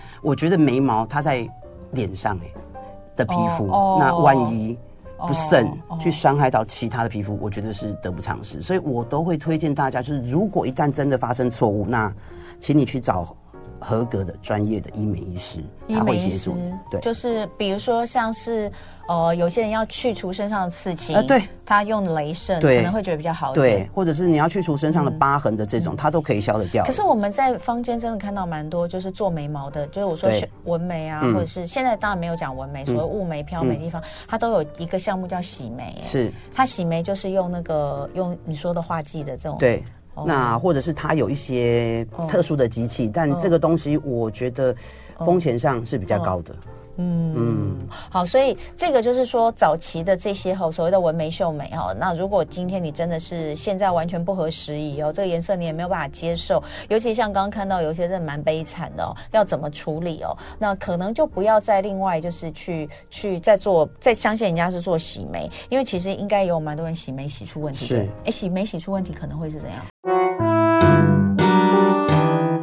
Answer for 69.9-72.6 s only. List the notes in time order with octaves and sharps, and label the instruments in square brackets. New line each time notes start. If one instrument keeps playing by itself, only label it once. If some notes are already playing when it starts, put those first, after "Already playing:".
[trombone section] F3 F#3 F#4
[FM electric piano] A2 [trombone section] E4
[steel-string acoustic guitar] G2 [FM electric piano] D3 G#3 F4
[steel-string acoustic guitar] F#3 G3 A#4 [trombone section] D4 [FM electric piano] F#6
[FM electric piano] G4
[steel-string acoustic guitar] D#3 E3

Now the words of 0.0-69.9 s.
我觉得眉毛它在脸上哎的皮肤，哦、那万一。不慎去伤害到其他的皮肤，我觉得是得不偿失，所以我都会推荐大家，就是如果一旦真的发生错误，那请你去找。合格的专业的医美医师，他会协助。对，就是比如说像是呃，有些人要去除身上的刺青，呃，对，他用镭射可能会觉得比较好一点。对，或者是你要去除身上的疤痕的这种，他都可以消得掉。可是我们在坊间真的看到蛮多，就是做眉毛的，就是我说纹眉啊，或者是现在当然没有讲纹眉，所谓雾眉、飘眉地方，它都有一个项目叫洗眉。是，它洗眉就是用那个用你说的画技的这种。对。那或者是它有一些特殊的机器，哦、但这个东西我觉得风险上是比较高的。嗯嗯，好，所以这个就是说早期的这些哈，所谓的纹眉秀眉哈，那如果今天你真的是现在完全不合时宜哦，这个颜色你也没有办法接受，尤其像刚刚看到有些人蛮悲惨的哦，要怎么处理哦？那可能就不要再另外就是去去再做，再相信人家是做洗眉，因为其实应该有蛮多人洗眉洗出问题。是，哎，洗眉洗出问题可能会是怎样？